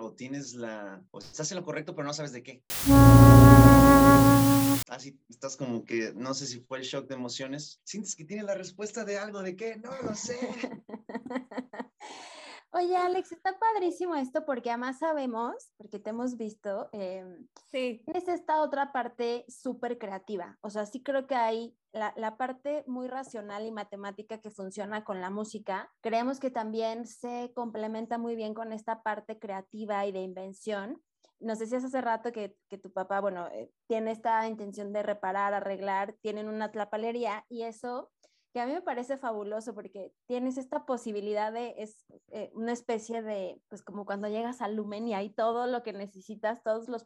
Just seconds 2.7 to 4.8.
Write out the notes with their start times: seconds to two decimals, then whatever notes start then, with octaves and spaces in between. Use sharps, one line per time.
2.86 A#1 E2 C3 C#4